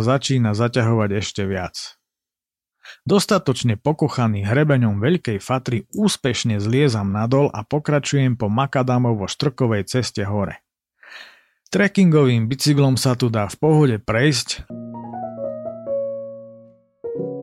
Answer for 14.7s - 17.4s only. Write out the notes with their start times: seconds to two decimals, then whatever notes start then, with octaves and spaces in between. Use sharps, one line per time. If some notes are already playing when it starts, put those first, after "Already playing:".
Already playing: A#2 F#3 D#5
14.94 A#5
15.04 G#5
15.13 F#5
15.23 E5
15.37 C#5
15.44 D#5
15.65 E5
15.87 C#5
17.04 A#4
17.15 C#3 F#3 B4